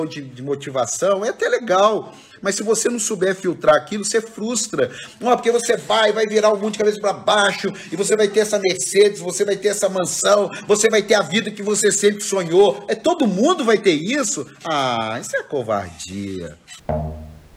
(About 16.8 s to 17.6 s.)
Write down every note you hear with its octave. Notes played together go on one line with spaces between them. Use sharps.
D#2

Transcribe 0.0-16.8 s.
de, de motivação, é até legal. Mas se você não souber filtrar aquilo, você frustra. Não, porque você vai, vai virar o mundo de cabeça para baixo, e você vai ter essa Mercedes, você vai ter essa mansão, você vai ter a vida que você sempre sonhou. É todo mundo vai ter isso? Ah, isso é covardia.